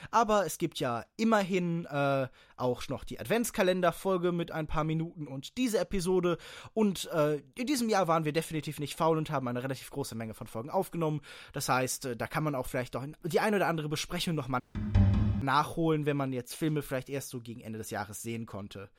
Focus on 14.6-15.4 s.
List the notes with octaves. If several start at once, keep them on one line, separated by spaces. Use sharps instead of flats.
G#2
G2
G#2